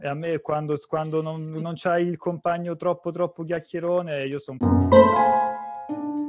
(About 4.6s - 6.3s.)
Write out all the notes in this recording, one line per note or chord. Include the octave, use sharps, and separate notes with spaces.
F#2 B2
A3 C5 B5
F5 G#5
D4